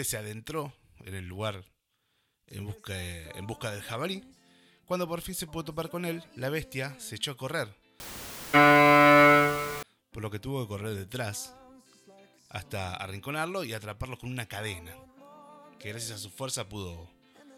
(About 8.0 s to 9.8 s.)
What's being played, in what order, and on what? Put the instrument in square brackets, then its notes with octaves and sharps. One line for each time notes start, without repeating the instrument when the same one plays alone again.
[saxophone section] D3